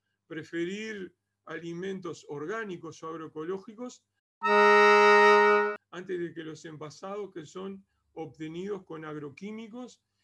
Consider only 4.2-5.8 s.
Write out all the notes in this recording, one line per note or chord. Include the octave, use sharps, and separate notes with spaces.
G#3 A#5 E6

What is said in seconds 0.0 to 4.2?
Preferir alimentos orgánicos o agroecológicos